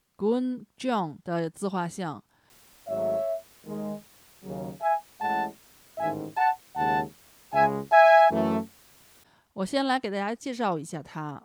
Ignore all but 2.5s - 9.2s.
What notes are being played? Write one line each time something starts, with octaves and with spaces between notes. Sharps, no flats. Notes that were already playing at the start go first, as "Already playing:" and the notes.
G#1 G#2 F#3 A3 C#5 E5
D#2 D#3 G#3
D#2 C#3 F#3
E5 G#5
A1 A2 G#3 F#5 A5
A1 G#2 D#3 E5 G#5
F#5 A5
D#2 C#3 G#3 F#5 A5
C#2 C#3 G#3 E5 G#5
E5 G#5
F#2 E3 A3